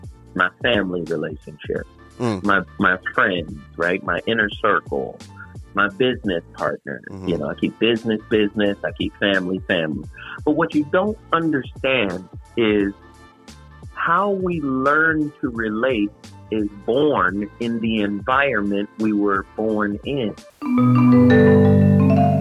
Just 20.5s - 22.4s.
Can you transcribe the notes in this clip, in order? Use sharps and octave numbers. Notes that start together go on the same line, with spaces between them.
B3 D4
B2
B3 D4
G2 B4
D3 G3 A4
G2
D3 G3
D3
A3 C4
E5
D3 F5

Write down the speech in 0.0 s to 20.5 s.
my family relationship, mm. my my friends, right? My inner circle, my business partners. Mm-hmm. You know, I keep business business, I keep family family. But what you don't understand is how we learn to relate is born in the environment we were born in.